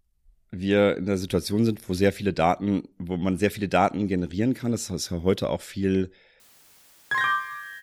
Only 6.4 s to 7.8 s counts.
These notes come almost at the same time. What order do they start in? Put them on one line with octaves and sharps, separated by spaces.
G#6 C6 A#6 G6 D6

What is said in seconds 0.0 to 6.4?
wir in der Situation sind, wo sehr viele Daten, wo man sehr viele Daten generieren kann. Das ist ja heute auch viel